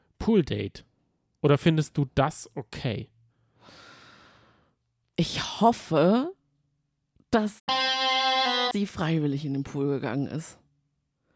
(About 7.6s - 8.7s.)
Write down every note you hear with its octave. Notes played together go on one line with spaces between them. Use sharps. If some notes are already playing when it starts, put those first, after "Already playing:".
C4
B3